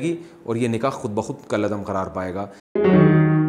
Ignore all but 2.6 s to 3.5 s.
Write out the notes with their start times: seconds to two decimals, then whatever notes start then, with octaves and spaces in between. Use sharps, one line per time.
2.75 G#3
2.84 F#3
2.93 D#3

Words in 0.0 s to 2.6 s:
گی اور یہ نکاح خود بخود کل عدم قرار پائے گا۔